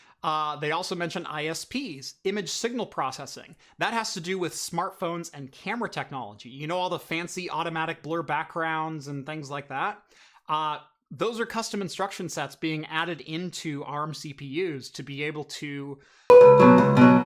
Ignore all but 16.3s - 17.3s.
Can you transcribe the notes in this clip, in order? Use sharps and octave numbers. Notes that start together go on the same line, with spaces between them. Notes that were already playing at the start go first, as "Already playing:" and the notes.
Already playing: B4
C#2
B2 F#3
C#2
B2 F#3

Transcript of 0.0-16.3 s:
Uh, they also mention ISPs, image signal processing. That has to do with smartphones and camera technology. You know, all the fancy automatic blur backgrounds and things like that? Uh, those are custom instruction sets being added into ARM CPUs to be able to